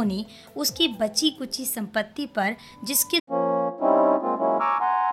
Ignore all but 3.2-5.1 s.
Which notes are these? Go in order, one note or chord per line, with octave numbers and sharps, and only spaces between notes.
F3 A#3 C#4
G3 C4 C#4 D#4 E4
G#3 A#3 C4 F4
F#3 G#3 A#3 C#4 E4
G#5 A#5 C#6 D6 E6 F6
F#5 G#5 A#5 C6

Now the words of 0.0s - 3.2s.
ने उसकी बची कुची संपत्ति पर जिसके